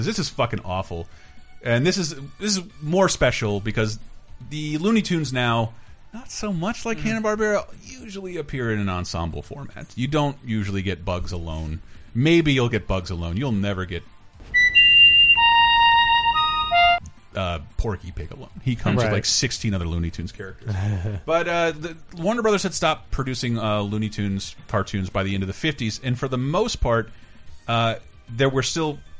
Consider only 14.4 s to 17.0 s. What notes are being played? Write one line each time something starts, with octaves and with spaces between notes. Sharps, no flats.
B6
F7
A#5
D#6
F5